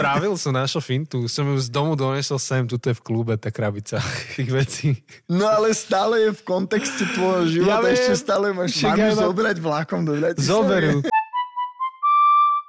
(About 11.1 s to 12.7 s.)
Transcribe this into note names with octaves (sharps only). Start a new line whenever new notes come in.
A5
B5
B5
C6
D6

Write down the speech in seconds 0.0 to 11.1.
spravil? Som našiel fintu. Som ju z domu donesol sem, tuto je v klube tá krabica tých vecí. No ale stále je v kontexte tvojho života, Ja viem. ešte stále máš, mám ju ma- zobrať vlákom do Bratislavy. Zoberú.